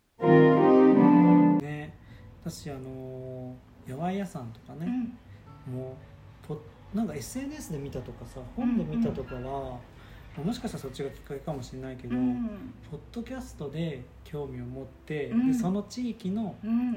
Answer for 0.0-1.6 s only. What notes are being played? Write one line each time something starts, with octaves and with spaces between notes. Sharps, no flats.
D#3 G3 C4 F4 A#4
C4 D#4 G4
D3 F3 G#3 B3 D4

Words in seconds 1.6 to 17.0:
ね。私あのー八百屋さんとかね、うん。もうポ なんか SNS で見たとかさ本で見たとかは、もしかしたらそっちがきっかけかもしれないけど、うん。ポッドキャストで興味を持って、うん。でその地域のうん。